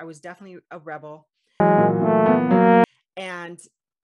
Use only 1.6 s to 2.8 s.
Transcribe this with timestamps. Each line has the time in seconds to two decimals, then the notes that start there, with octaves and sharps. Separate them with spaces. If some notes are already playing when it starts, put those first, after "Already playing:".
Already playing: E3 F#3 G#3
1.77 A#2
2.01 A#2 A3
2.26 B3
2.50 F#3 A#3